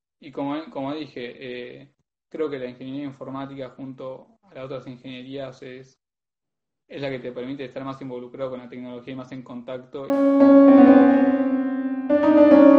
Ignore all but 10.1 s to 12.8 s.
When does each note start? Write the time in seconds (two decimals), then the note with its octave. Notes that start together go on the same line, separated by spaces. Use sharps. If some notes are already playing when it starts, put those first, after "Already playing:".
Already playing: C#4
10.40 C#4
10.68 C4
10.78 B3
10.87 C4
12.10 D4
12.23 D#4
12.37 D4
12.51 C#4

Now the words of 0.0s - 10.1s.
y como, como dije, eh, creo que la ingeniería informática junto a las otras ingenierías es, es la que te permite estar más involucrado con la tecnología y más en contacto